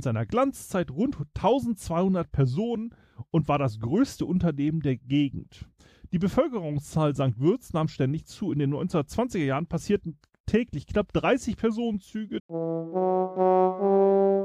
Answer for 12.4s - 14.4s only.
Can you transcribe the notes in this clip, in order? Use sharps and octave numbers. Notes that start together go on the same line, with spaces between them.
E3
F#3
F#3
G3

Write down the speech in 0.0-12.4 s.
seiner Glanzzeit rund 1200 Personen und war das größte Unternehmen der Gegend. Die Bevölkerungszahl St. Würz nahm ständig zu. In den 1920er Jahren passierten täglich knapp 30 Personenzüge